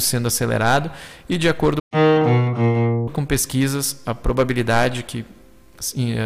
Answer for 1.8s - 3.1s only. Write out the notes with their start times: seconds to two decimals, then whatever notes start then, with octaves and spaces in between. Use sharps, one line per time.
1.94 D#3
2.24 B2
2.56 A#2